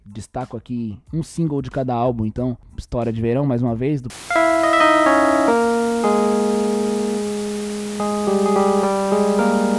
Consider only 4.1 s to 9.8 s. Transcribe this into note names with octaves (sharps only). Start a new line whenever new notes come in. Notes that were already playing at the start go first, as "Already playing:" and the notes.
F5
E4 E5
D#5
E5
D#4 D#5
C#4 C#5
A#3 A#4
G#3 G#4
G#3 G#4
G3 G4
G#4
G3 G4
G3 G4
G#3 G#4
A#3 A#4